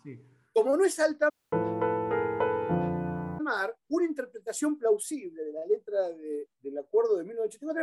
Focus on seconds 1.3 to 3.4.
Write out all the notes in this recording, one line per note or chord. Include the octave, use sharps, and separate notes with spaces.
A2 F3 A4 B4
A4 B4
G#4 A#4
A4 B4
F2 D3 F3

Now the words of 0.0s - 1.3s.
sí. como no es alta